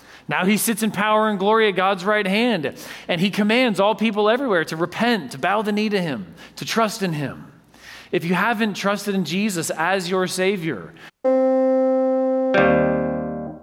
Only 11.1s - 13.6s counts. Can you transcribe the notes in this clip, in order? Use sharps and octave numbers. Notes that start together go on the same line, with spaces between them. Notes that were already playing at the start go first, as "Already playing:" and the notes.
C4
D#2 G3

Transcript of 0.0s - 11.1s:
Now he sits in power and glory at God's right hand, and he commands all people everywhere to repent, to bow the knee to him, to trust in him. If you haven't trusted in Jesus as your Savior,